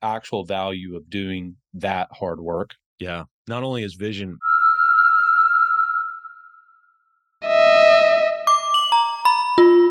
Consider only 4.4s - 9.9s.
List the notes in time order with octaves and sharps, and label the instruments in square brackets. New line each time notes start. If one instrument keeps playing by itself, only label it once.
[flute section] E6 F6
[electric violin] D#5 E5
[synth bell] D6
F#7
A#5
B5
F4